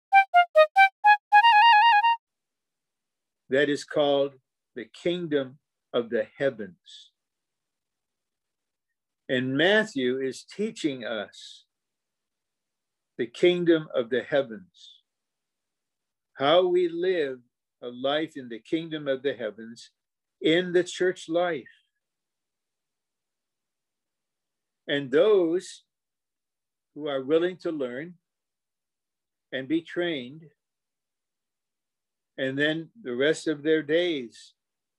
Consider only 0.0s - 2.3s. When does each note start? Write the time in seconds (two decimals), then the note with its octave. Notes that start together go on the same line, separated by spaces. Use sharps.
0.13 G5
0.34 F5
0.55 D#5
0.76 G5
1.04 G#5
1.32 G#5
1.42 A#5
1.52 G#5
1.62 A#5
1.73 G#5
1.82 A#5
1.92 G#5
2.02 A#5